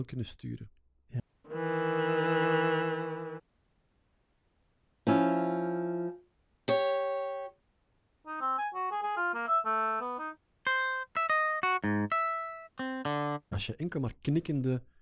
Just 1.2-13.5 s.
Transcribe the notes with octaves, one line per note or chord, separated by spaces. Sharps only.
D#3 E3
F3 C#4 E4
G4 C#5
D#4
C4
G#5
F#4
G#4
G#4
F4
A#3
E5
A3
B3
D#4
C5
E5
D#5
F#4
G#2
E5
C4
D3